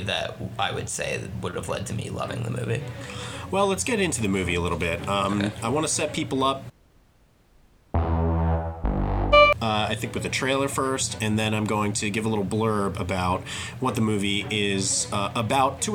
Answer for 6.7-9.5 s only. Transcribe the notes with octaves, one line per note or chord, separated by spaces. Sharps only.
E2
G1
D5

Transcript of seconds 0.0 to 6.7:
that I would say would have led to me loving the movie. Well, let's get into the movie a little bit. Um, Okay. I want to set people up,